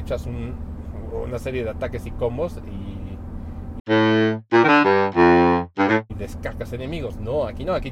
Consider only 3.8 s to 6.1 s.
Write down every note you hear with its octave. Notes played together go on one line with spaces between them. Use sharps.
A2
A#2
D#3
D3
G2
F2
G2
A2